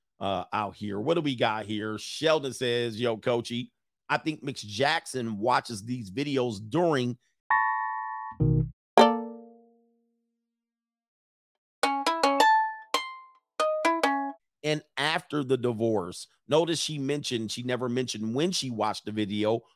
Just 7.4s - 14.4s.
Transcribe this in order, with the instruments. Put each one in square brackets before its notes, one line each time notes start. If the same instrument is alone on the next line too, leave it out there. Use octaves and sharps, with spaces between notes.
[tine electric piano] A5 B5 C#6 A6 A#6
A1 B2 D#3
[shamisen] A#3 A4 D5
[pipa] C#4
E4
C#4
A5
C6
D#5
E4
C#4